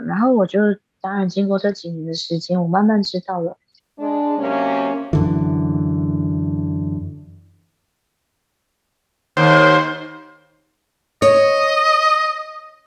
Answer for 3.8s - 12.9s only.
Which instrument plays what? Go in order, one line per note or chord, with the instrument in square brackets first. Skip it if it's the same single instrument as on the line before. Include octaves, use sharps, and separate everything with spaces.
[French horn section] G#3 D4
C3 F#3 A#3 C#4
[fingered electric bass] F#2 D3 E3
[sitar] D#2 [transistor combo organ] C5
[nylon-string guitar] C#5 [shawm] D#5